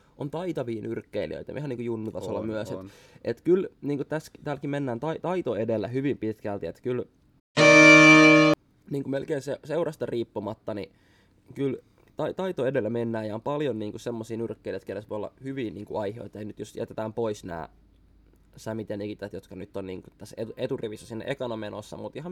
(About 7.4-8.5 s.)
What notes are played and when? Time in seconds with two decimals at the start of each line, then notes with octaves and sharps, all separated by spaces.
7.56 D#3 D5